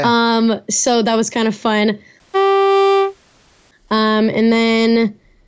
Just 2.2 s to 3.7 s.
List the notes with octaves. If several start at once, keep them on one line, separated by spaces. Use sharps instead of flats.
G4